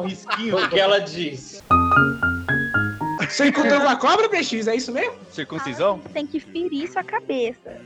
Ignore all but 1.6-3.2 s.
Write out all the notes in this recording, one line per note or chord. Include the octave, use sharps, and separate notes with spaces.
F2 D#6
D#6
C#3 A#3 F6
F2 F6
C#3 A#3 G#6
G#2 F6
D#3 A#5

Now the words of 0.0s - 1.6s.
risquinho. O que ela diz?